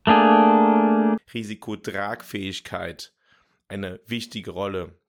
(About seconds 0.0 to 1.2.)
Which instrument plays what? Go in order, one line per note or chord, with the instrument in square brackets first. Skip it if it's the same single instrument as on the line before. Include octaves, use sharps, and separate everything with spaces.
[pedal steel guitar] A3 A#3 D4 G#4